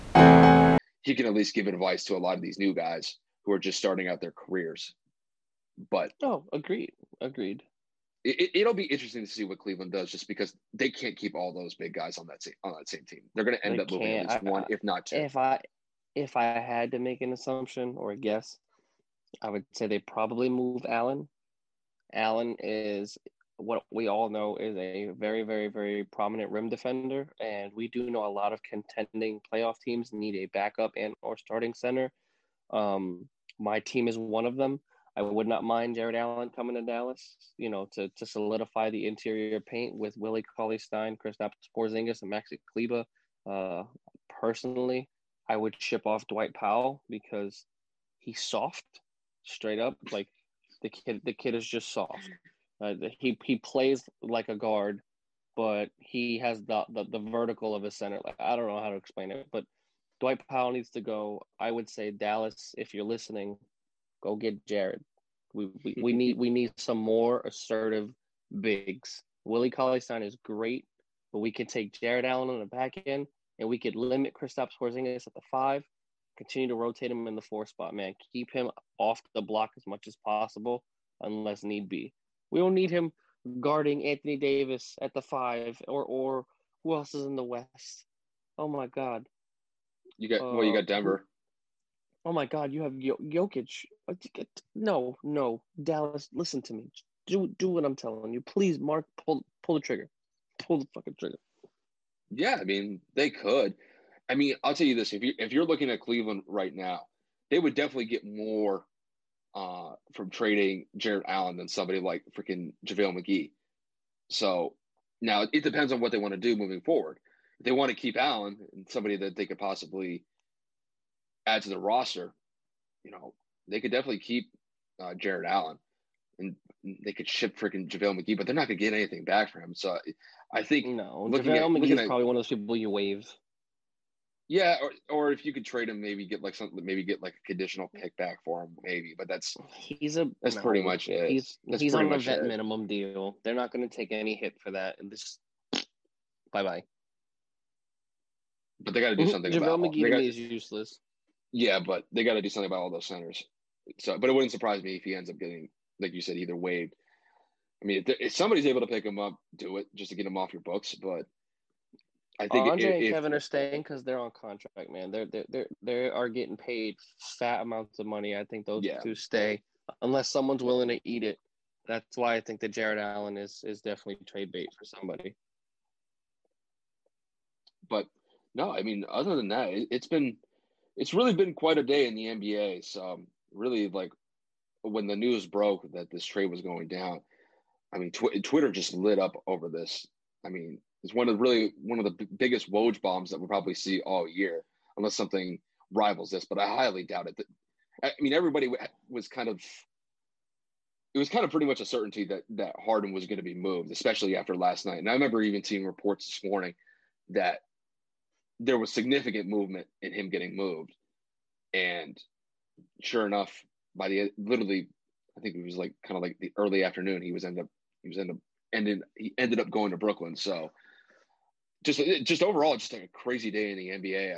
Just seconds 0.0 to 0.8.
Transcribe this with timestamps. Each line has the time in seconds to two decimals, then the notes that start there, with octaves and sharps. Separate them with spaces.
0.15 E2 C3 E3 A3 C4 F#5 G#5
0.43 F#5 G#5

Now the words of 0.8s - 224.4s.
he can at least give advice to a lot of these new guys who are just starting out their careers. But Oh, agreed. Agreed. it, it'll be interesting to see what Cleveland does, just because they can't keep all those big guys on that team, on that same team. They're going to end They up moving at least I- one, if not two. If I if I had to make an assumption or a guess, I would say they probably move Allen. Allen is what we all know is a very, very, very prominent rim defender, and we do know a lot of contending playoff teams need a backup and or starting center. Um, my team is one of them. I would not mind Jarrett Allen coming to Dallas, you know, to to solidify the interior paint with Willie Cauley Stein, Kristaps Porzingis, and Maxi Kleber. Uh, personally, I would ship off Dwight Powell because he's soft, straight up. Like the kid, the kid is just soft. Uh, he he plays like a guard, but he has the, the the vertical of a center. Like I don't know how to explain it, but Dwight Powell needs to go. I would say Dallas, if you're listening, go get Jarrett. We we, we need we need some more assertive bigs. Willie Cauley Stein is great, but we can take Jarrett Allen on the back end and we could limit Kristaps Porzingis at the five, continue to rotate him in the four spot, man. Keep him off the block as much as possible unless need be. We don't need him guarding Anthony Davis at the five or or who else is in the West? Oh my God. You got well, you uh, got Denver. Oh my God, you have Jokic. Uh, No, no, Dallas, listen to me. Do do what I'm telling you, please. Mark, pull pull the trigger, pull the fucking trigger. Yeah, I mean they could. I mean, I'll tell you this: if you if you're looking at Cleveland right now, they would definitely get more uh, from trading Jarrett Allen than somebody like freaking JaVale McGee. So now it depends on what they want to do moving forward. They want to keep Allen and somebody that they could possibly add to the roster, you know, they could definitely keep uh, Jarrett Allen and they could ship freaking JaVale McGee, but they're not going to get anything back for him. So I think no, JaVale McGee is probably one of those people you waive. Yeah, or or if you could trade him, maybe get like something, maybe get like a conditional pick back for him, maybe. But that's he's a that's no, pretty much it. He's that's he's on a vet it. minimum deal. They're not going to take any hit for that, and this bye bye. But they got to do something. JaVale about McGee got, is useless. Yeah, but they got to do something about all those centers. So, but it wouldn't surprise me if he ends up getting, like you said, either waived. I mean, if, if somebody's able to pick him up, do it just to get him off your books. But I think Andre if, and Kevin are staying because they're on contract, man. They're they they they are getting paid fat amounts of money. I think those yeah. two stay unless someone's willing to eat it. That's why I think that Jarrett Allen is is definitely trade bait for somebody. But no, I mean, other than that, it, has been it's really been quite a day in the NBA. So um, really, like when the news broke that this trade was going down, I mean, tw- Twitter just lit up over this. I mean, it's one of the really one of the b- biggest Woj bombs that we'll probably see all year, unless something rivals this. But I highly doubt it. I mean, everybody was kind of it was kind of pretty much a certainty that that Harden was going to be moved, especially after last night. And I remember even seeing reports this morning that there was significant movement in him getting moved, and sure enough, by the literally, I think it was like kind of like the early afternoon, he was end up he was end up ended he ended up going to Brooklyn. So just just overall, just like a crazy day in the NBA.